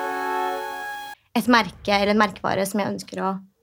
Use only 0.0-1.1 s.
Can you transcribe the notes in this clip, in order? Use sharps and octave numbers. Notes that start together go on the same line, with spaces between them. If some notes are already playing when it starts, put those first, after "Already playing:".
Already playing: C#4 F#4 A4 G#5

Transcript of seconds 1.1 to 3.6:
et merke eller en merkevare som jeg ønsker å